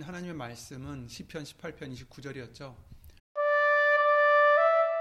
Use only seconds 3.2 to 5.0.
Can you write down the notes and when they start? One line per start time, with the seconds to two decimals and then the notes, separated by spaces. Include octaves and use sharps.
3.38 D5
3.98 D5
4.57 E5